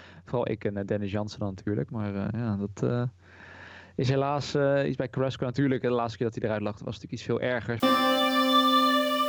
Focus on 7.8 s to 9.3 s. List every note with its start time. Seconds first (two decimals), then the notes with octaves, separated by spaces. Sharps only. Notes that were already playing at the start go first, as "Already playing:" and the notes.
7.83 C4 D5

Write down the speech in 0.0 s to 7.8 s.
Vooral ik en uh, Dennis Jansen dan natuurlijk. Maar ja, dat is helaas iets bij Carrasco natuurlijk. De laatste keer dat hij eruit lag was natuurlijk iets veel ergers.